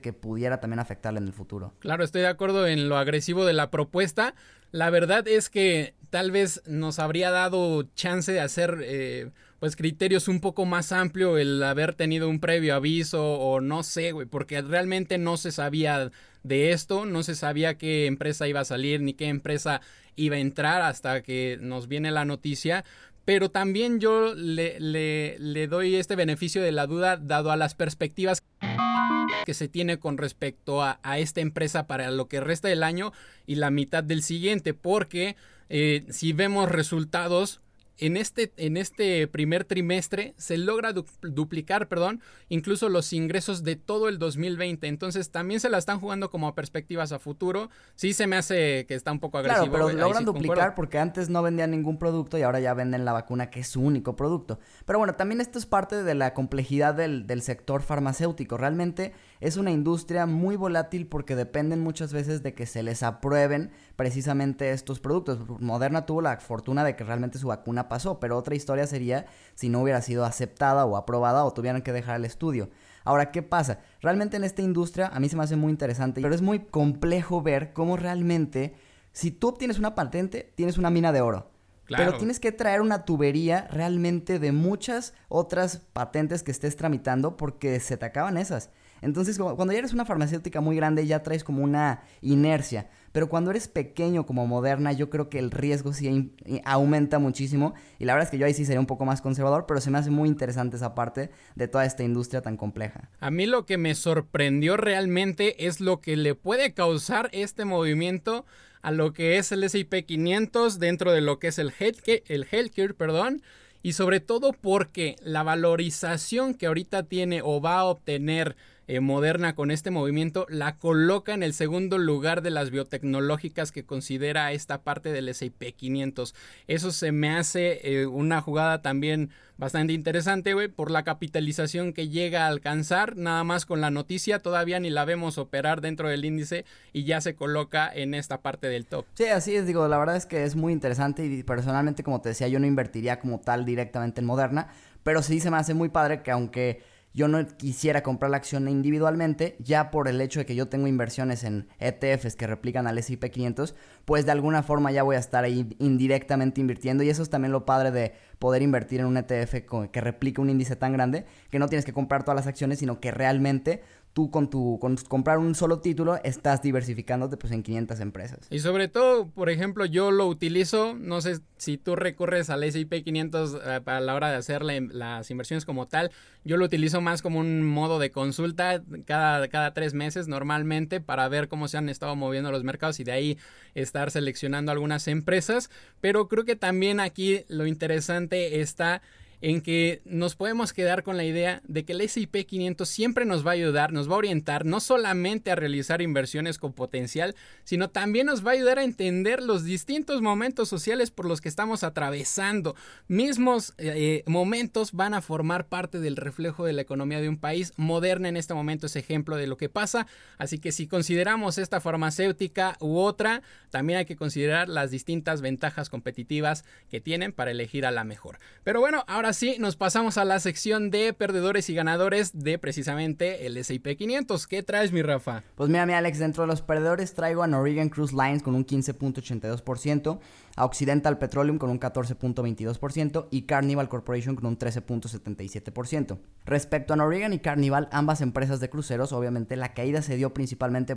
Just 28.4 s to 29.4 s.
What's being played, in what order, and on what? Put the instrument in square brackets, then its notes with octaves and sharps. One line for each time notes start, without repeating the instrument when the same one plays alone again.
[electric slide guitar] A#2 G3
[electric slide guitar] A#3 [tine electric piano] F#5 C#6 D#6
[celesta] B5 C6 F#6
[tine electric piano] D#4 D6
[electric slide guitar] G#4 B4 D#5 [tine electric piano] C7